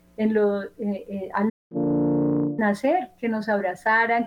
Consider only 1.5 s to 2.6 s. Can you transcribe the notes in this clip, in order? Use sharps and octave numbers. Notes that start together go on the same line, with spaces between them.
D3 F3 A#3 D4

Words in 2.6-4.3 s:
nacer, que nos abrazaran,